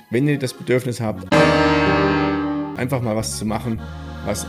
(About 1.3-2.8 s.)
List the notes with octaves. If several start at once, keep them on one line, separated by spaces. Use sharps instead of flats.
E2 D#3 D4 D#4 D5
G3 G4